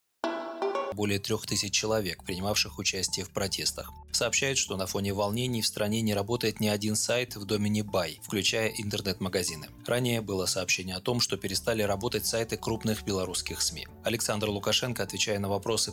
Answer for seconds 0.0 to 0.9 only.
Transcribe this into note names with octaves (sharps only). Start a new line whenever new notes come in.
E4
G4
C#5